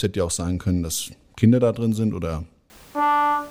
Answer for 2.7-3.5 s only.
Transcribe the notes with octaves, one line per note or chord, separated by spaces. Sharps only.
D4